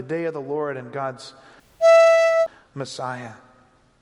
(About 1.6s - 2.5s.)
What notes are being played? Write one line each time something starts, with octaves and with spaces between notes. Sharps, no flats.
E5